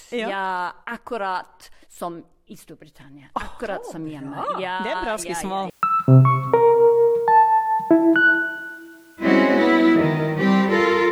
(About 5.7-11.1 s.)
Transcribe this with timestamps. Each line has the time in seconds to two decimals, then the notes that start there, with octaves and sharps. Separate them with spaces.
5.83 E6
6.08 C3
6.25 C#6
6.54 A#4
7.28 A5
7.91 E4
8.16 F#6
9.23 G3 G#3 C4 C#4 E4 F#4
9.57 B3 E4
9.96 D#3
10.38 G3 C4 G4
10.71 F4 A4 A#4